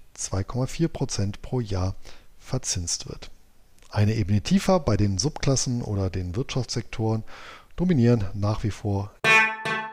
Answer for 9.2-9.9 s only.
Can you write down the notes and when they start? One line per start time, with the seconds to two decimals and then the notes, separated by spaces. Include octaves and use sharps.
9.24 A3
9.65 A3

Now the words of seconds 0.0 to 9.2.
2,4% pro Jahr verzinst wird. Eine Ebene tiefer bei den Subklassen oder den Wirtschaftssektoren dominieren nach wie vor